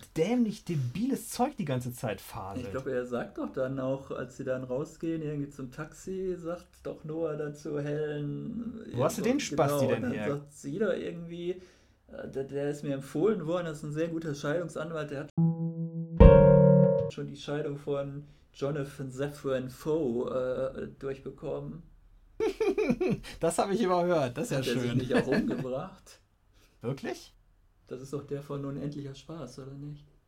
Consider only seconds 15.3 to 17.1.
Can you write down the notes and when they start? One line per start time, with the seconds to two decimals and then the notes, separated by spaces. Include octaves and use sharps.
15.38 E3
16.20 D3 F#3 A#4 C5 C#5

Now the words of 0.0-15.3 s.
dämlich debiles Zeug die ganze Zeit faselt. Ich glaube, er sagt doch dann auch, als sie dann rausgehen, irgendwie zum Taxi, sagt doch Noah dazu Helen. Wo hast du den Spaß genau, denn her? sagt sie doch irgendwie, äh, der, der, ist mir empfohlen worden, das ist ein sehr guter Scheidungsanwalt, der hat